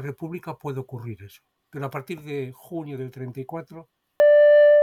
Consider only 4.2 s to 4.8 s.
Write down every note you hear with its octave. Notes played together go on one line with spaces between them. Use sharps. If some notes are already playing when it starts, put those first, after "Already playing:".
Already playing: D5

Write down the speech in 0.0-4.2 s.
República puede ocurrir eso, pero a partir de junio del 34,